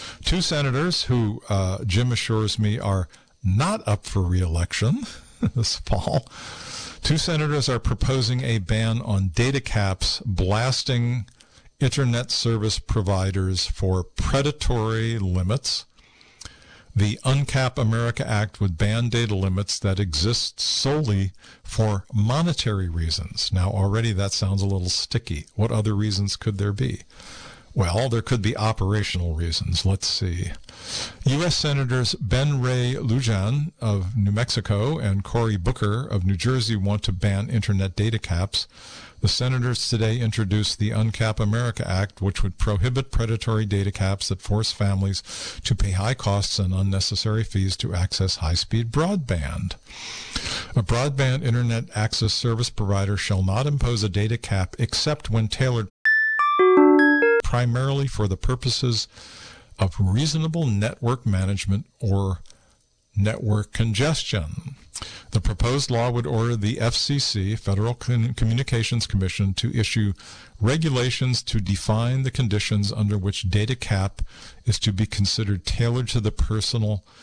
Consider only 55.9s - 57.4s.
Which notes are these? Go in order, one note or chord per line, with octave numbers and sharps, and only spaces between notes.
A6
D6
F#4
D4
G#6
A#4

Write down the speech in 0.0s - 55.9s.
Two senators who uh, Jim assures me are not up for re-election this fall. Two senators are proposing a ban on data caps blasting internet service providers for predatory limits the UNCAP America Act would ban data limits that exist solely for monetary reasons. Now, already that sounds a little sticky. What other reasons could there be? Well, there could be operational reasons. Let's see. U.S. Senators Ben Ray Lujan of New Mexico and Cory Booker of New Jersey want to ban internet data caps. The senators today introduced the UNCAP America Act, which would prohibit predatory data caps that force families to pay high costs and unnecessary fees to access high-speed broadband. A broadband internet access service provider shall not impose a data cap except when tailored